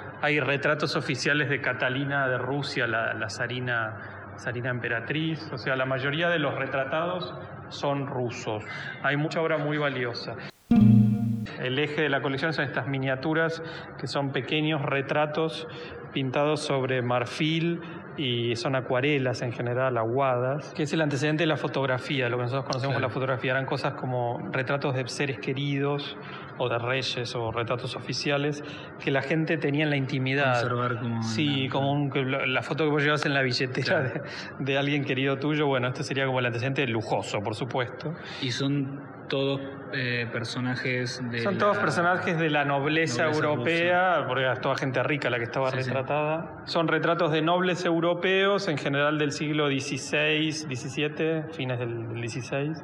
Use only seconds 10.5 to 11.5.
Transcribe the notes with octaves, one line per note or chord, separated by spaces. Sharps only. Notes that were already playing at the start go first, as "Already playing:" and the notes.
A#2 G#3 A#3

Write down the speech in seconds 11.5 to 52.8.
El eje de la colección son estas miniaturas que son pequeños retratos pintados sobre marfil y son acuarelas en general, aguadas, que es el antecedente de la fotografía, lo que nosotros conocemos como la fotografía. Eran cosas como retratos de seres queridos o de reyes o retratos oficiales que la gente tenía en la intimidad. Observar como Sí, como un- que la la foto que vos llevas en la billetera de, de alguien querido tuyo, bueno, este sería como el antecedente lujoso, por supuesto. Y son todos eh, personajes de. Son la- todos personajes de la nobleza, nobleza europea, porque era toda gente rica la que estaba Sí, sí. retratada. Son retratos de nobles europeos, en general del siglo XVI, XVII, fines del del XVI,